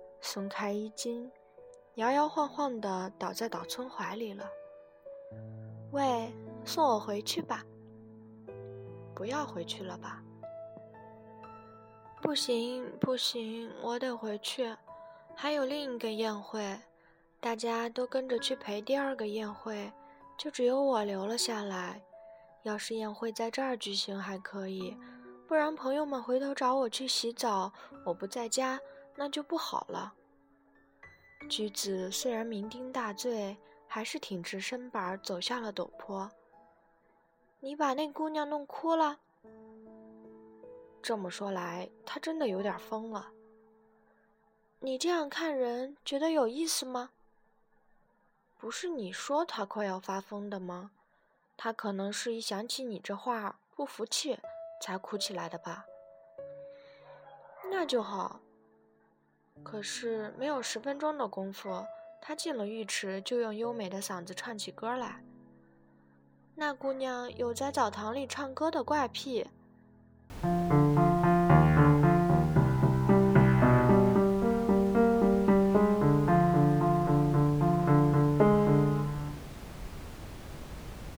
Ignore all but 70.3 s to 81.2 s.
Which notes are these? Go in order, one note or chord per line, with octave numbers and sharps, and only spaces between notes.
F3
D3
F3
F3
D#2
D3
F3
D#2
C2
C2
G3
C2
B2
G3
G3
A#3
G3
A#3
G3
G3
G#3
D3
F3
D3
F3
D3
D3
F3
D3
D3
G#3
D3